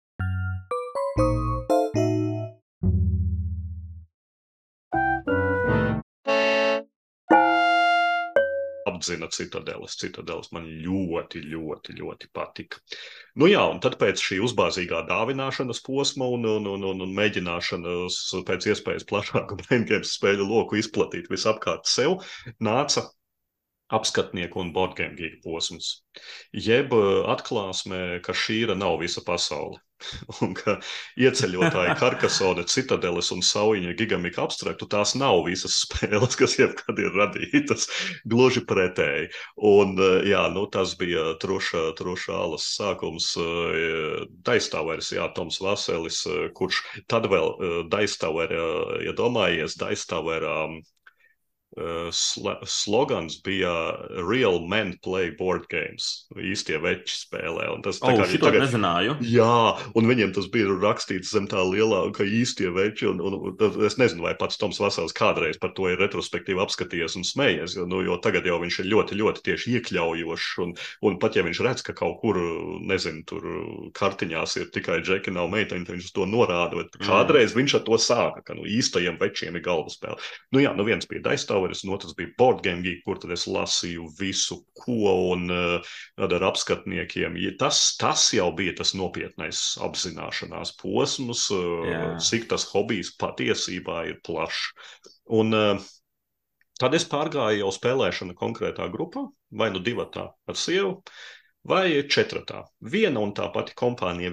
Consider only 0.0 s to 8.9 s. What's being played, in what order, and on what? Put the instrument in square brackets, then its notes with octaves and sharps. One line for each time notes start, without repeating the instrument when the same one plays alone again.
[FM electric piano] F#2 F6
B4 D6
C#5 B5 C6
A1 A#2 D#4 C5 C#6 D#6
D#4 A4 C5 E5 F5
A2 D#4 F#4 E5
[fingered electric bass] E2 G2 F#3
[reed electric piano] C2 E4 F#5 [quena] G5
[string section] F#2 [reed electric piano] C#4 D4 F6 [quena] B4
[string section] C2 D#3 A3 [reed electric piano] A2 A#3
[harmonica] A3 C#4
[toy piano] E4 C5 G#5 [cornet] F5
[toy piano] C#5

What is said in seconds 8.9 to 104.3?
apdzina citadeles. Citadeles man ļoti, ļoti, ļoti patika. Nu jā, un tad pēc šī uzbāzīgā dāvināšanas posma un, un, un, un, un mēģināšanas pēc iespējas plašāku braingames spēļu loku izplatīt visapkārt sev, nāca apskatnieku un boardgame geek posms. Jeb eh, atklāsmē, ka šīra nav visa pasaule. un ka ieceļotāji Karkasone, Citadeles un Saujiņa gigamika abstraktu tās nav visas spēles, kas jebkad ir radītas. Gluži pretēji. Un eh, jā, nu tas bija troša, troša alas sākums. Eh, Daistāvērs, jā, Toms Vaselis, kurš tad vēl Daistāvērā, ja domājies, Daistāvērā Uh, slogans bija Real Men Play Board Games. Īstie veči spēlē. Un tas oh, tagad nezināju. Jā, un viņiem tas bija rakstīts zem tā lielā, ka īstie veči. Un, un, un es nezinu, vai pats Toms Vasels kādreiz par to ir retrospektīvi apskatījies un smējies. Jo, nu, jo tagad jau viņš ir ļoti, ļoti tieši iekļaujošs. Un, un pat ja viņš redz, ka kaut kur, nezinu, tur kartiņās ir tikai džeki, nav meiteņi, tad viņš uz to norāda. Bet mm. kādreiz viņš ar to sāka, ka nu, īstajiem večiem ir galvaspēle. Nu jā, nu viens bija daistāvs Discovery, un otrs bija Board Game Geek, kur tad es lasīju visu, ko un uh, ar apskatniekiem. Ja tas, tas jau bija tas nopietnais apzināšanās posms, uh, yeah. cik tas hobijs patiesībā ir plašs. Un uh, tad es pārgāju jau spēlēšanu konkrētā grupā, vai nu divatā ar sievu, vai četratā. Viena un tā pati kompānija,